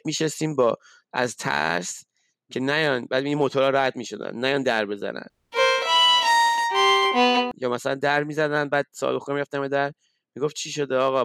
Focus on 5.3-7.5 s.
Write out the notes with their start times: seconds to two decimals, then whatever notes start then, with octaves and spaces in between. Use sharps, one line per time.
5.53 A#4 C5
5.84 E5 B5
6.24 A#5
6.71 G4 C6
7.14 B3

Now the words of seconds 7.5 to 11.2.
یا مثلا در می‌زدن بعد صاحب خونه می‌رفتن در می‌گفت چی شده آقا؟